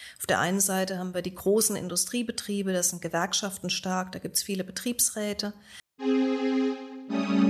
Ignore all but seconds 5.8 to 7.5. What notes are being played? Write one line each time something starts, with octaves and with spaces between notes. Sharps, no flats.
C4 G#4
G3 A3 C#4 D#6